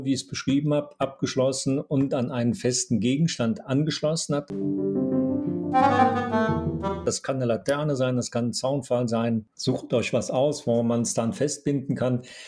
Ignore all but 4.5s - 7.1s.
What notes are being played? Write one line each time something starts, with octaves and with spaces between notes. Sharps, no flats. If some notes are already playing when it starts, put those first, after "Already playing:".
Already playing: D3 G3
D3
G3
C4
C4
D4
F3
D4
C4
G#2 C#4
B3
A#3 C4
A#3 B3
A3 A#3
E2
E2
F3 G3